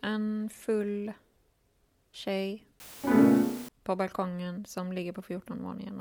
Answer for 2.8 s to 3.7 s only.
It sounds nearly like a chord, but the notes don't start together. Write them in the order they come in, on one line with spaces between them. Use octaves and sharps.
C#4 B3 A3 C#3 A#2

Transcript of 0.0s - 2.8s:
en full tjej